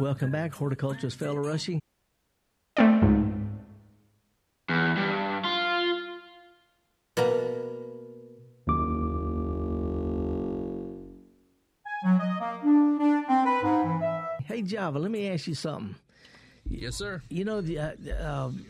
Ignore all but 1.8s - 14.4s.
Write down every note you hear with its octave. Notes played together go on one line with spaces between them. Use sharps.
A3 C4 D5
C#2 G#2
E2
G2
F4
B2 A#3 B4 A#5
F#1 D#2 D6
G#5
F#3
D#5
A#3
D4
D4
C4
B4
G#2
E3
E5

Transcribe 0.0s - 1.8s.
Welcome back. Horticulturist Felder Rushing.